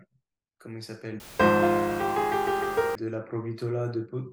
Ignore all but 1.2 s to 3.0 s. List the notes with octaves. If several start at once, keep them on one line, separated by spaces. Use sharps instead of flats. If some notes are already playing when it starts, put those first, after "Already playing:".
G#1 G#2 F3 C5
F4
G4
G#4
G4
G4
G4
A#4